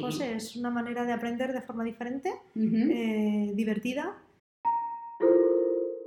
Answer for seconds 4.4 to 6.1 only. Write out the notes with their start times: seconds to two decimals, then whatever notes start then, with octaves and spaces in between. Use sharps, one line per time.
4.65 A#5
5.20 E4 F4 G4 A4 A#4 C5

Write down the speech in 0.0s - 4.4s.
José, es una manera de aprender de forma diferente, eh, divertida